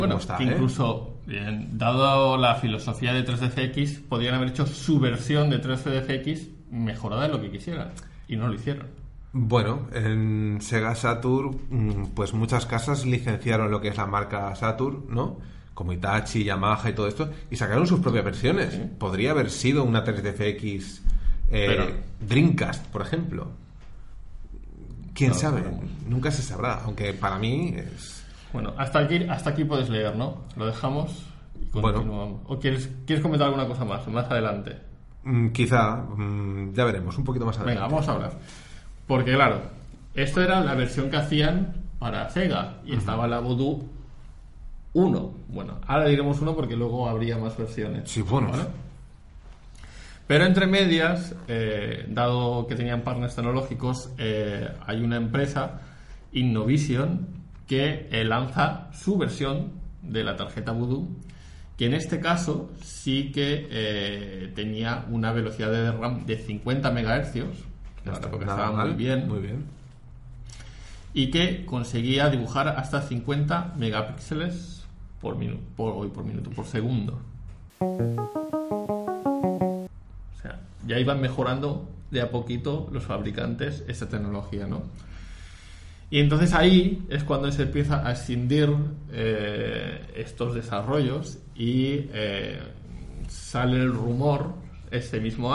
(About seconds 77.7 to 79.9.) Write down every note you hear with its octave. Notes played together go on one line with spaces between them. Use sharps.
F#3
A#2
G#4
D#4
D#4
G#3
G#3
F#4
C#4
F#3
F#3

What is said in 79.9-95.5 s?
O sea, ya iban mejorando de a poquito los fabricantes esta tecnología, ¿no? Y entonces ahí es cuando se empieza a escindir eh, estos desarrollos y eh, sale el rumor este mismo